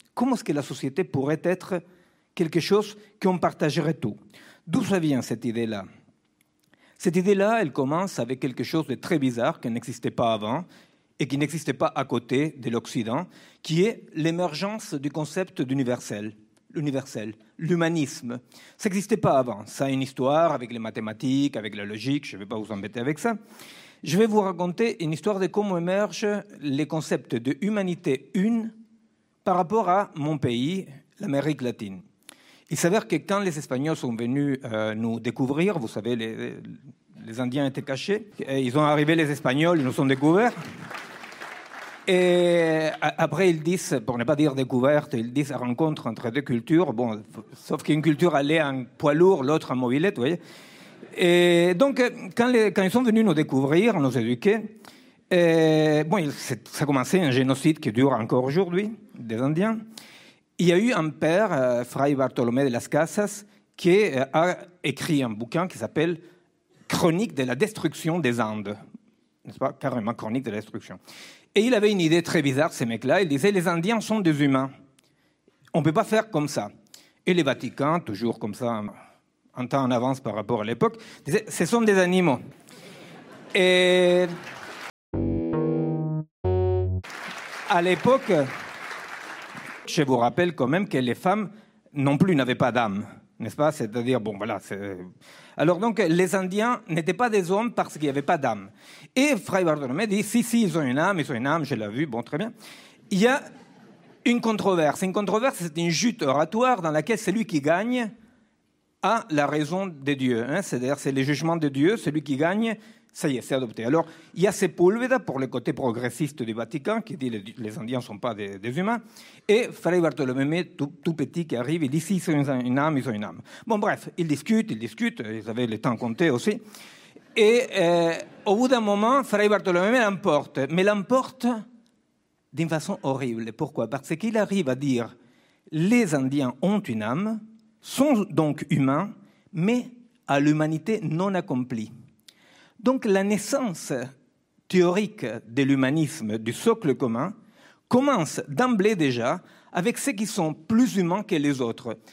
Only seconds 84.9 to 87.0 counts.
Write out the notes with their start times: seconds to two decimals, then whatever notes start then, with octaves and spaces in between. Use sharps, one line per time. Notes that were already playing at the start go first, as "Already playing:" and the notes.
85.14 G1 E2
85.53 D#3
86.44 F#2 F#3